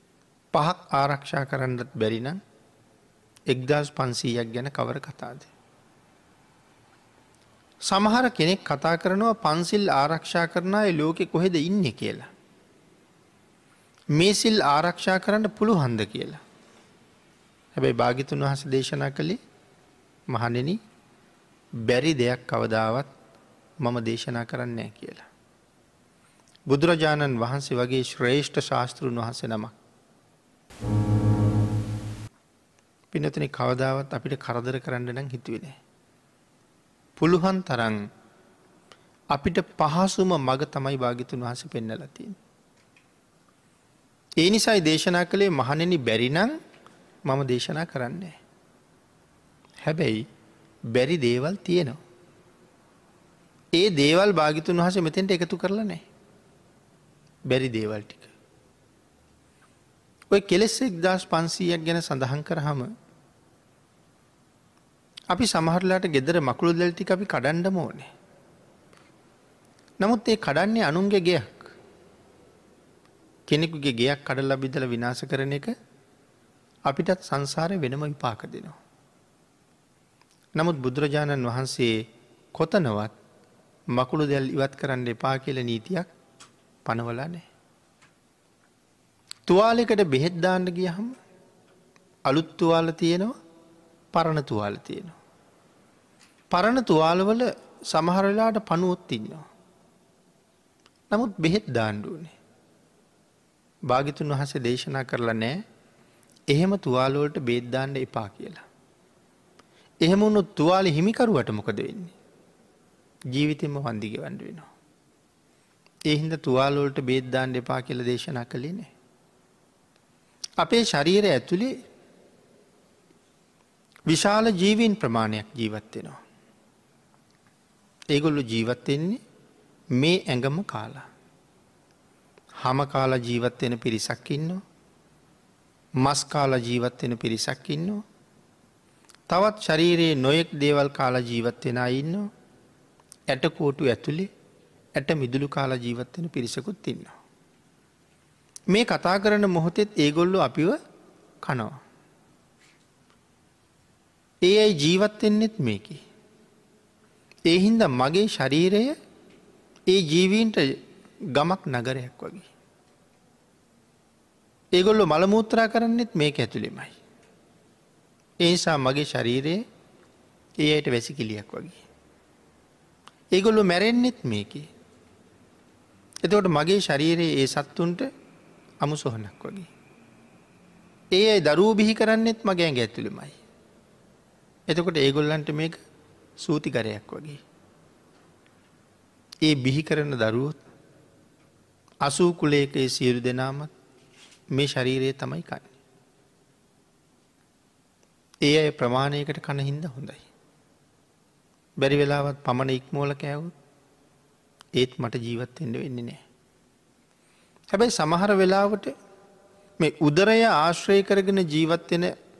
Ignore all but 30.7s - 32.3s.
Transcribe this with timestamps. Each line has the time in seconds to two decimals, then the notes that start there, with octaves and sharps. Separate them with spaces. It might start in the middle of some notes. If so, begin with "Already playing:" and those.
30.81 A1 G#2